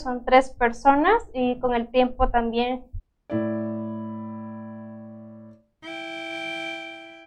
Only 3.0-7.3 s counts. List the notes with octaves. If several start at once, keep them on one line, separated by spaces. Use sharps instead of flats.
A2 E4 D5
E4 G5